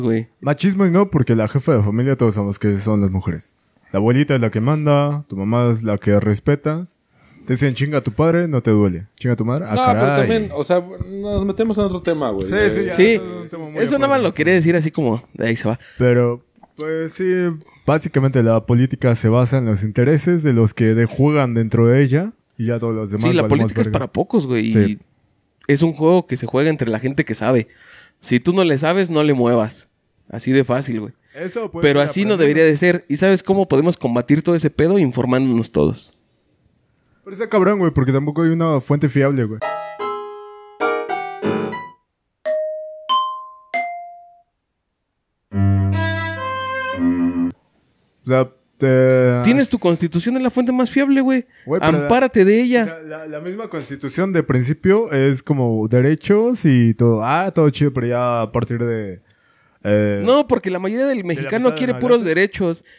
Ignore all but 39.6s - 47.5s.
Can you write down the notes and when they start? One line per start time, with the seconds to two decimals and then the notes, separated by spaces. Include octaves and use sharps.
39.62 D#5 E5 G#5 A#5
39.99 G#4 C6 E6
40.80 D#4 G#4 A#4 F#5 D6 F6
41.09 G4 F#5
41.42 A2 D#3 F#3 G#3
41.72 B5
42.46 D#5
43.09 C6
43.74 F5
45.53 G2
45.94 E4
46.38 C5
46.98 F2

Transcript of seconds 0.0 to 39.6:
güey. Machismo y no, porque la jefa de familia todos sabemos que son las mujeres. La abuelita es la que manda, tu mamá es la que respetas. Te dicen chinga a tu padre, no te duele. Chinga a tu madre, ah, no, pero también, o sea, nos metemos en otro tema, güey. Sí, sí, ya. Sí, eso nada más lo quería decir así como de ahí se va. Pero Pues sí, básicamente la política se basa en los intereses de los que de- juegan dentro de ella y ya todos los demás. Sí, la política es verga. para pocos, güey. Sí. Y es un juego que se juega entre la gente que sabe. Si tú no le sabes, no le muevas. Así de fácil, güey. Eso puede Pero así no debería de ser. ¿Y sabes cómo podemos combatir todo ese pedo? Informándonos todos. Pero está cabrón, güey, porque tampoco hay una fuente fiable, güey.